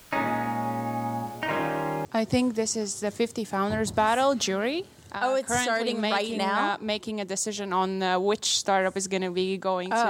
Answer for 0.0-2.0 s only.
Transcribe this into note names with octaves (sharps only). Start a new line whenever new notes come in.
A#2 G#3 C#4 D#4
D#4
D#3 G3 C#4 F4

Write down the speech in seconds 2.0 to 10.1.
I think this is the 50 Founders Battle jury. Uh, Oh, it's starting right now? Uh, making a decision on uh, which startup is going to be going Oh.